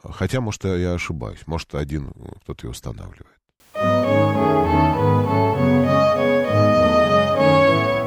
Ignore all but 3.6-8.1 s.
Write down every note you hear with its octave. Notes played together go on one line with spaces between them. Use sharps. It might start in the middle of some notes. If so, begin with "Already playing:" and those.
G#2 F#3 B3 D#5
G#2 D#3 G#3 C#4 C#5
F#2 D#3 A3 C#4 G#4
E2 D#3 A3 C#4 A4
G#2 D#3 G#3 B3 B4
G#2 F#3 A3 C#4 A4
F#2 C#3 F#3 B3 C#5
C#3 G#3 C#4 D#5
C#3 G#3 B3 C#5
G#2 D#3 G#3 D#5
E2 D#3 F#3 A3
F#2 C#3 G#3
F#2 D#3 A3 C#4 C#5
A2 E3 B3